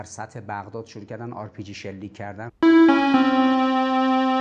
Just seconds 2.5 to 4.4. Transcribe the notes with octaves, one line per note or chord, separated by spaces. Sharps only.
E4
C#4
C4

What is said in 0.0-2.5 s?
سطح بغداد شروع کردن آرپیجی شلیک کردن